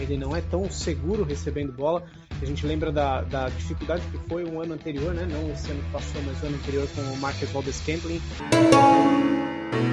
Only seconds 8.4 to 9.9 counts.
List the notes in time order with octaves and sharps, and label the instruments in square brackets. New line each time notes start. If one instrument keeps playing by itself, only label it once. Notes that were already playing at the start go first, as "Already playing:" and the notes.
Already playing: [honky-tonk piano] E2 D3 A3
[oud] E4
C#4
[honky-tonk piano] E2 D3 A3
B2 A3 E4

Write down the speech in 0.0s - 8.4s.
Ele não é tão seguro recebendo bola. A gente lembra da, da dificuldade que foi o ano anterior, né? Não esse ano que passou, mas o ano anterior com o Marcus Valdes Scantling,